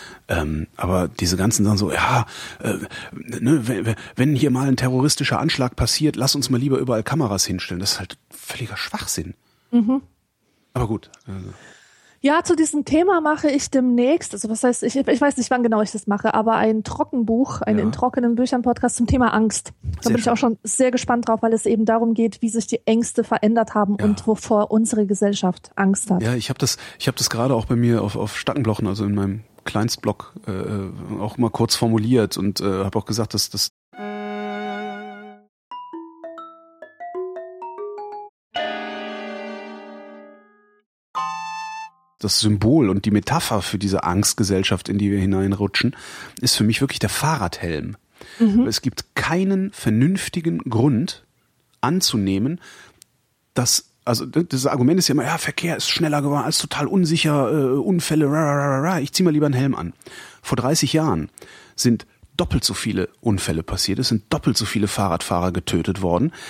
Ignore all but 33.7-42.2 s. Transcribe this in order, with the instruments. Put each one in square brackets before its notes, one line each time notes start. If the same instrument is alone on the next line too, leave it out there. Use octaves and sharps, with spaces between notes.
[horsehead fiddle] G#3 F#5
[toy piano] B5
E4
E5
E6
D#5
F5
F#4
E5
A#5
G#4
G#5
G#5
[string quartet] A3 G4 [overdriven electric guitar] D4 D#4 [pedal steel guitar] G#4 F#5 [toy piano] D#5 F5
[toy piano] G5 C6 D#6 [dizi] A5